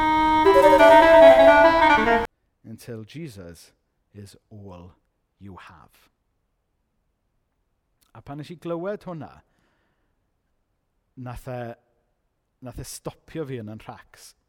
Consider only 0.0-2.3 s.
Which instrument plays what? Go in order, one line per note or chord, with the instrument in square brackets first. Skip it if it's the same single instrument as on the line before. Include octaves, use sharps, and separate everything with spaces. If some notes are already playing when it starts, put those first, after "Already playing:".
Already playing: [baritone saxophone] D#4
[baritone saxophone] E4 [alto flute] G4
[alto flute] C#5
[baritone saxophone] D#4 [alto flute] D5
[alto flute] C#5
[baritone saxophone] D4 [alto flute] E5
[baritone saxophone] D#4
E4
D#4
C#4
C4
C#4
D4
E4
D#4
D4
A3
A#3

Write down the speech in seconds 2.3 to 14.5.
until Jesus is all you have. A pan nes i glywed hwnna, nath e, nath e stopio fi yn yn rhacs.